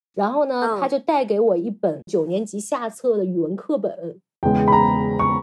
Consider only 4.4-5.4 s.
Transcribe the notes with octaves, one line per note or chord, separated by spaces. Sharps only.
E2 C#3 G#3 B3 G5
B5
A#5
C#6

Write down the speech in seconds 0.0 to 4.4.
然后呢，嗯他就带给我一本九年级下册的语文课本。